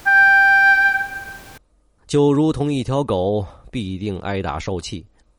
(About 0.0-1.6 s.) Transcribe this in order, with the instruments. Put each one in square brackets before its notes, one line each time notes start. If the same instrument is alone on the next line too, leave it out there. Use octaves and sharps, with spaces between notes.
[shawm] G5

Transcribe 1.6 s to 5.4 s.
就如同一条狗必定挨打受气，